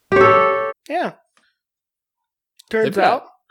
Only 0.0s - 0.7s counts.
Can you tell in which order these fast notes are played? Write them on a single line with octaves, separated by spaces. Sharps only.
G4 C#5 A4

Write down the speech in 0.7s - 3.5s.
Yeah. Turns out